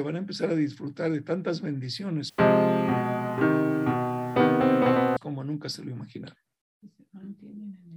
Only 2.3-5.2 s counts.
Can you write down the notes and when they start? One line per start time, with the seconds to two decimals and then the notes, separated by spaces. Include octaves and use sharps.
2.38 C3 F3 G#3
2.88 B2
3.38 C3 D#3
3.86 B2
4.36 C3 B3
4.39 D#3
4.61 C4
4.82 B3
4.85 B2 C4
4.96 B3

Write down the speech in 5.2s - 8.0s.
como nunca se lo imaginaron.